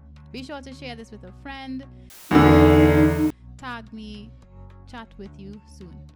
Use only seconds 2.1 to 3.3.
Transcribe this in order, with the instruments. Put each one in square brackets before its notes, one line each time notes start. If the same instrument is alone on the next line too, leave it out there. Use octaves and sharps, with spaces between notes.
[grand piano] E2 D3 [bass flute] D#4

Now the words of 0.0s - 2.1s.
Be sure to share this with a friend,